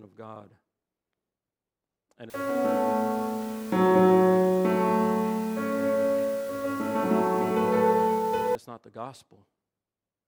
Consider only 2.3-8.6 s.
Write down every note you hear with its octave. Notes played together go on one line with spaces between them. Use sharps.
C#4
B3
A3
F#3
F#3
A3
C#4
C#4
C#4
C#4
A3
A3
F#3
A3
A3
B4
A4
B4